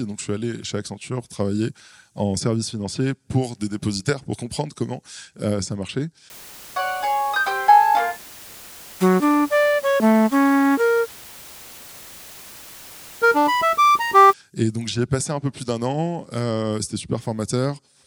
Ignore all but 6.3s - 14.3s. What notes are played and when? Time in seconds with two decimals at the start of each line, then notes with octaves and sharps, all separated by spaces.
6.76 C#5 D5 F#5
7.02 G#4 C#5
7.33 D#6 G6
7.46 G4 C5 G5 E6
7.68 G#4 A4 G#5
7.95 A#3 C#4 F4
9.01 F#3
9.21 D4
9.51 D5
9.83 C#5
10.01 A3
10.31 C#4
10.79 A#4
13.23 A#4
13.35 D4
13.47 B5
13.62 E5
13.78 D6
13.99 A#5
14.14 G4